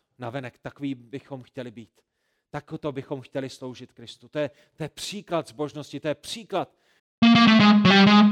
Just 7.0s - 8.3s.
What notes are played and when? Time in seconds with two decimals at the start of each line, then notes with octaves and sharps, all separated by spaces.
7.23 A#3
7.35 A#3
7.47 A3
7.60 G#3
7.85 F#3
7.90 G3
8.07 G#3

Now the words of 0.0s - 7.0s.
Navenek takový bychom chtěli být. Tak to bychom chtěli sloužit Kristu. To je, to je příklad zbožnosti, to je příklad